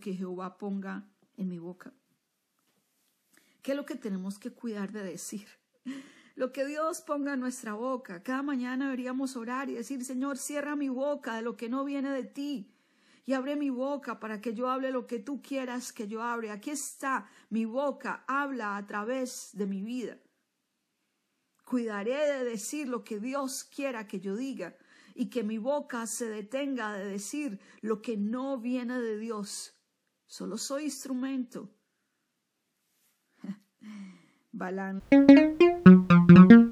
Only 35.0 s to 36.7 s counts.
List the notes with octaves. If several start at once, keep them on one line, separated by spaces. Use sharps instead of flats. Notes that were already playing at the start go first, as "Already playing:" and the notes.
C#4
C#4
D#4
F4
F#3
F3
F3
F#3
A#3